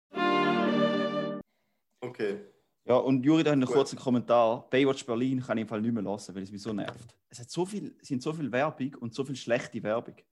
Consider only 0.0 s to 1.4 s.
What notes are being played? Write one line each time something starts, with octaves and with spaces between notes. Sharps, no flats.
D#3 G3 A#3 D4 F4
D5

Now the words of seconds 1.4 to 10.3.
Okay. Ja, und Juri, da einen kurzen Kommentar. Baywatch Berlin kann ich im Fall nicht mehr lassen, weil es mich so nervt. Es hat so viel, sind so viel Werbung und so viel schlechte Werbung.